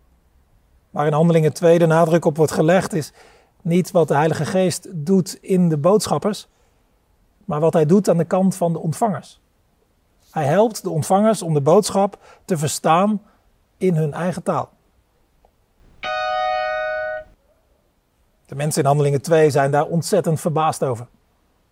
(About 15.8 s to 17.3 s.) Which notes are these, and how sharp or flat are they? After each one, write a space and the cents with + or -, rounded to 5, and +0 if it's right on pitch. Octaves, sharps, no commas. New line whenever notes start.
D#5 +0 F#5 +0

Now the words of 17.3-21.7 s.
De mensen in Handelingen 2 zijn daar ontzettend verbaasd over.